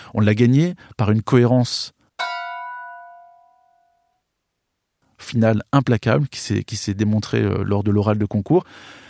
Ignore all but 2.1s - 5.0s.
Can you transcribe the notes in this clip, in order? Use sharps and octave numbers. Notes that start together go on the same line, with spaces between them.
F5 F#5 B5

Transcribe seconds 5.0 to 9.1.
finale implacable qui s'est démontrée euh, lors de l'oral de concours.